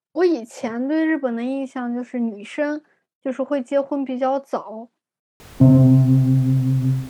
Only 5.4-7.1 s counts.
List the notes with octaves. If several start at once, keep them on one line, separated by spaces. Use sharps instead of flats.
C3 C4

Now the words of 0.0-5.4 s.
我以前对日本的印象就是女生就是会结婚比较早，